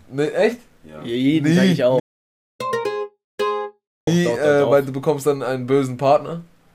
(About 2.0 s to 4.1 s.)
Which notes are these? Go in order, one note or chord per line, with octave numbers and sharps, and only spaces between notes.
C5
A#4
G#4 C5
G#4 C5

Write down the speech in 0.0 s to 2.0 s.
nee, echt? Ja. Ja, jeden nie, sag ich auch.